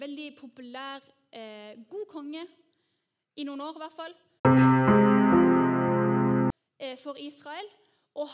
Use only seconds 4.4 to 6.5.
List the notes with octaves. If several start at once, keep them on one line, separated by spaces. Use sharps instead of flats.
C3
G#3
F3